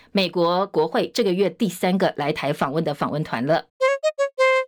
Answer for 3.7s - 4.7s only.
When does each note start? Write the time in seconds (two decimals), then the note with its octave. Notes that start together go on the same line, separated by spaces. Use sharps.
3.81 C5
3.88 C#5
4.03 D#5
4.18 C#5
4.38 C5